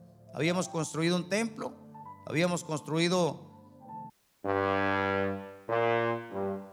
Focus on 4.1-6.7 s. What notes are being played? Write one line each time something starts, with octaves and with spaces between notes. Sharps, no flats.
G2
A#2
G2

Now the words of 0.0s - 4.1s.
Habíamos construido un templo, habíamos construido